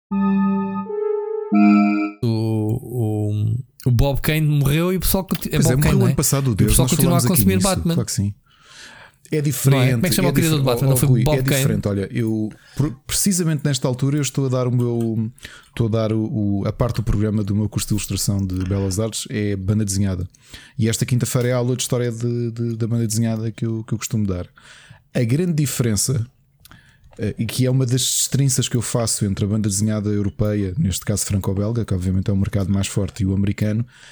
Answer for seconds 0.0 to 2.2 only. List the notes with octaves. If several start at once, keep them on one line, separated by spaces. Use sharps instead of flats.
A1 G3 A5 D#6
G#4 A4
G#3 D#4 F5 E6 D7 D#7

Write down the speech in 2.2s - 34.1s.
O, o o Bob Kane morreu e o pessoal é, Bob é, morreu Kane, ano é? passado o Deus. o pessoal continua a consumir nisso, Batman. Claro que sim. É diferente. É? Como é que chama é o criador do Batman? Não foi Rui, Bob é Kane. diferente. Olha, eu precisamente nesta altura eu estou a dar o meu estou a dar o, o, a parte do programa do meu curso de ilustração de Belas Artes é banda desenhada. E esta quinta-feira é a aula de história de, de, da banda desenhada que eu, que eu costumo dar. A grande diferença e que é uma das destrinças que eu faço entre a banda desenhada europeia, neste caso franco-belga, que obviamente é o mercado mais forte, e o americano,